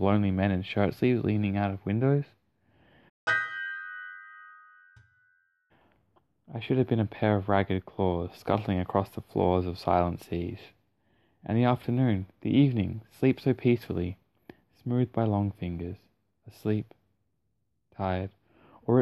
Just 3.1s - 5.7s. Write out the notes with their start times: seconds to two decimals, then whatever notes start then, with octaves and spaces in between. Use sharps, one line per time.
3.27 D#6 F#6 G6 A#6 B6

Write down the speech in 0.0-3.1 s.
lonely men in shirt sleeves leaning out of windows?